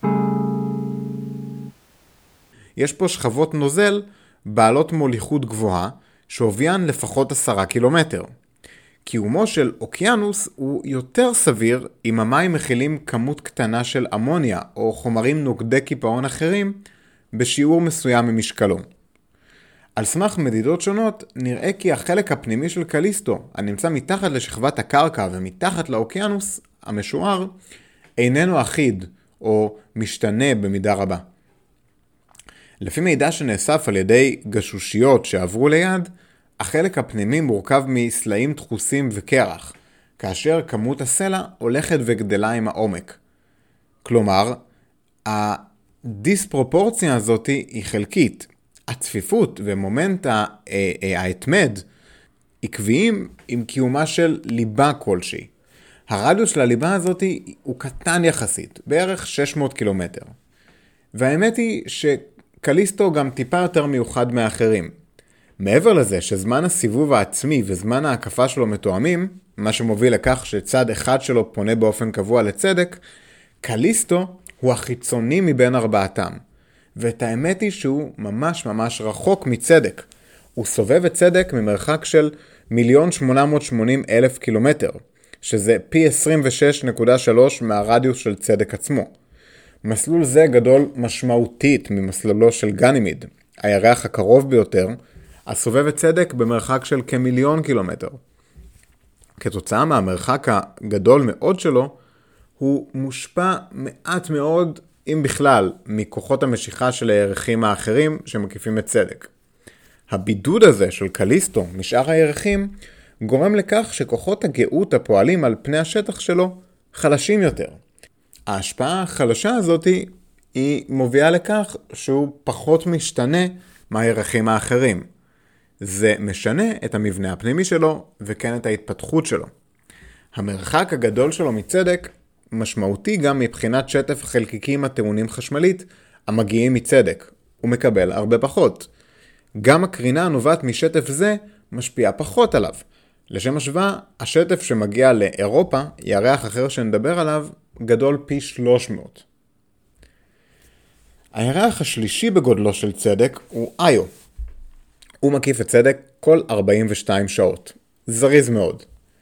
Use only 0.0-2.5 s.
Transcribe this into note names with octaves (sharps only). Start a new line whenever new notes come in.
C#3 G3 A3 G#4